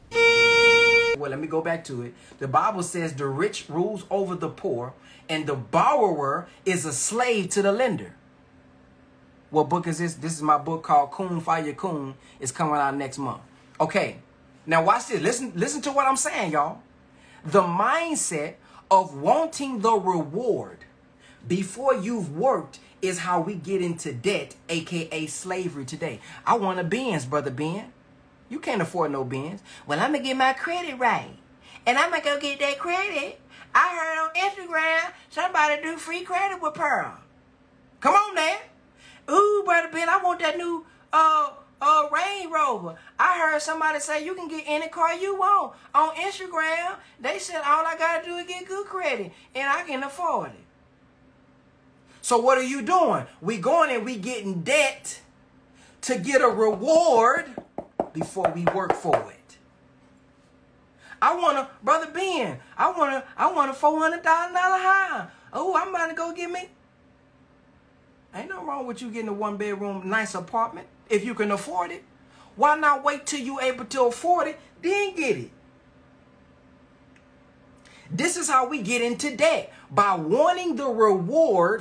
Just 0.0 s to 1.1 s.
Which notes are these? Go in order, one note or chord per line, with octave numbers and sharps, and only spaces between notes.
A#4